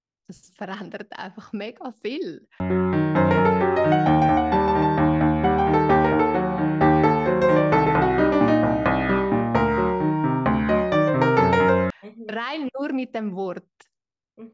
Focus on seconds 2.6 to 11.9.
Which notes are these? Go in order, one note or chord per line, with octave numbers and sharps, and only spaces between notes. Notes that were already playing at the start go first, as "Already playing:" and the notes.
Already playing: F#2
F#3
D#3
F#2 C5
A#4
F#2
A4
F#3 G4
D#5
D#3
F#5
D#2 G5
G5
D#2
F#5
G3 A5
A5
D#3
A5
D#2
D#2
G3 F#5
G5
D#3
A4
D#2 G4
A#4
D#2
A4
F#3 F#4
D#3
D#2 G4
D#2 A4
F#3 C5
C5
D#3
D5
C2 A4
A4
C2
F#4
G3 D#4
D4
A#2
D#4
C2
C2
G3
A#2
D2 A#4
F#3
D#3
C3
D2
F#3 D#5
D#3 D5
C5
C3
A#4
F#2 A4
A#4
F#2
C5